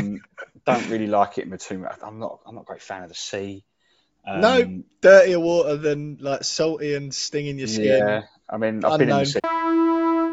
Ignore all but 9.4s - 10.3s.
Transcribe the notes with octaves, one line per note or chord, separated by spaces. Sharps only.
E4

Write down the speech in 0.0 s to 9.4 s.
Um, don't really like it in between. I'm not. I'm not a great fan of the sea. Um, no, dirtier water than like salty and stinging your skin. Yeah, I mean, I've been in Unknown the sea.